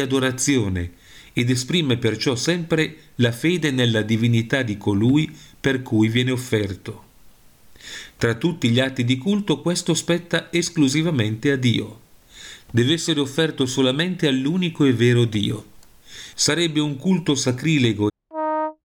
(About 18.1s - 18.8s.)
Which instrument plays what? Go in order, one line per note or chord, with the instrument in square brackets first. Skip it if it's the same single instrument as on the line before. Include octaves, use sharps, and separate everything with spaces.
[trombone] D#4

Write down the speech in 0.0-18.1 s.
adorazione ed esprime perciò sempre la fede nella divinità di colui per cui viene offerto. Tra tutti gli atti di culto questo spetta esclusivamente a Dio. Deve essere offerto solamente all'unico e vero Dio. Sarebbe un culto sacrilego